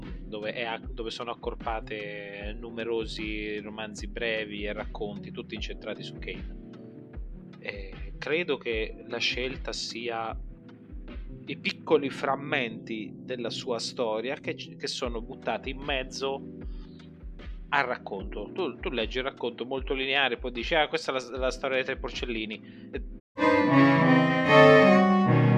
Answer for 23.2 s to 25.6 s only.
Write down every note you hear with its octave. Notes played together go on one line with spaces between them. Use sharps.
D4 D#4 B4 C5
C#3 E3 C#4 E4
C4 D#5
D3 C4 A4 C#5 D#5
G3 F#4
B2 D#3 G3 C#4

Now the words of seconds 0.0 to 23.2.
dove, è, dove, sono accorpate numerosi romanzi brevi e racconti, tutti incentrati su Cain. E credo che la scelta sia i piccoli frammenti della sua storia che, che sono buttati in mezzo al racconto. Tu, tu, leggi il racconto molto lineare, poi dici: Ah, questa è la, la storia dei tre porcellini. E